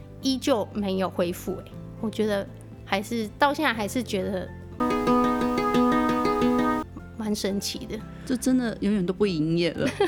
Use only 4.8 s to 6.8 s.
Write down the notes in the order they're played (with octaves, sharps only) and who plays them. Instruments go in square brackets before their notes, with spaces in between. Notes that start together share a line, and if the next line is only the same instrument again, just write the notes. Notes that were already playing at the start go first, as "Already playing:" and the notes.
Already playing: [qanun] B3 D#4
G#4
B3
D#4
B3
G#4
B3
D#4
B3
G#4
B3
D#4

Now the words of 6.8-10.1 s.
蛮神奇的。这真的永远都不营业了，